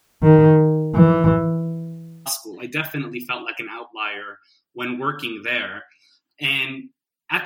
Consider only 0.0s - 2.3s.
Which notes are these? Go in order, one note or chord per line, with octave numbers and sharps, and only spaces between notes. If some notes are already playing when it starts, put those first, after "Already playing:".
D#3
E3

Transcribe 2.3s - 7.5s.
school. I definitely felt like an outlier when working there. And at